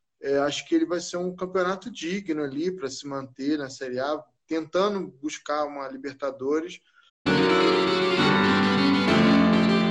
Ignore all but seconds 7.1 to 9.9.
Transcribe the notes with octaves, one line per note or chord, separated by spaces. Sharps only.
D3 F#3 A#3 C#4 D4
D#4
E4
G#4
G4
F#4
G4
F4
G2 D3 G3 F#4
B3
C4
B3
C#4
B3
F2 D3 F3 A3 C4
C#4
G4
G4